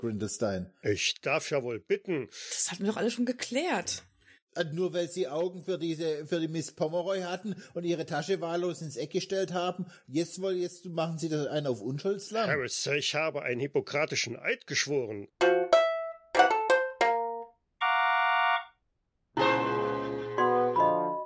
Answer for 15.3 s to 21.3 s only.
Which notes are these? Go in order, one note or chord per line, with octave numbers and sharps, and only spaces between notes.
F3 F#4
E5
C3 E3 F#5
A4
C5
A#3
F5 F#5 A#5 C#6 D6
C#2 A#2 E4 G#4 C5
B3 F#4 D5 C6
D3 F3 D#5 B5